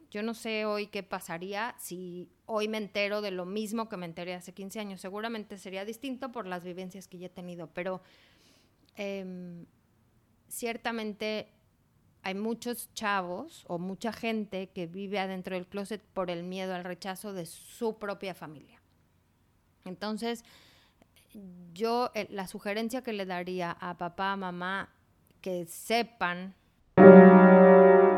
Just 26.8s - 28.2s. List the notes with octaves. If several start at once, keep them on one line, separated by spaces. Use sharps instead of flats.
F#3 G3 D#4 F5